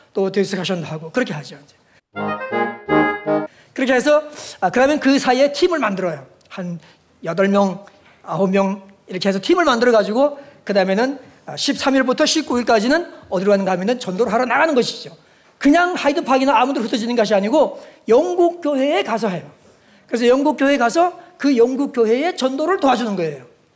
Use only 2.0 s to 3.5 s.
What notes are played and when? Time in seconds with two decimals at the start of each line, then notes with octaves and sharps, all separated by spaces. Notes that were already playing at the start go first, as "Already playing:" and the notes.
2.15 G#2 D#3 G#3 F5
2.27 D#5
2.40 C5
2.52 A#2 G#3 G#4
2.89 D#2 D#3 G#3 G#4
3.26 D#3 G#3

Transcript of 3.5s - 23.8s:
그렇게 해서 아, 그러면 그 사이에 팀을 만들어요. 한 8명, 9명 이렇게 해서 팀을 만들어 가지고 그 다음에는 13일부터 19일까지는 어디로 가는가 하면은 전도를 하러 나가는 것이죠. 그냥 하이드파크나 아무도 흩어지는 것이 아니고 영국 교회에 가서 해요. 그래서 영국 교회에 가서 그 영국 교회의 전도를 도와주는 거예요.